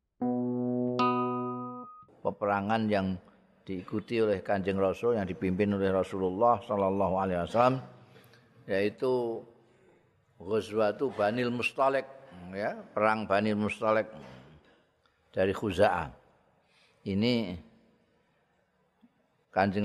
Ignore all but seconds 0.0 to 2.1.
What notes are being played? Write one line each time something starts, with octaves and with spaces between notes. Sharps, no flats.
B2 B3
B3 D#6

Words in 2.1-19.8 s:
peperangan yang diikuti oleh Kanjeng Rasul yang dipimpin oleh Rasulullah sallallahu alaihi wasallam yaitu Ghazwatu Banil Mustalik ya, perang Banil Mustalik dari Khuza'ah. Ini Kanjeng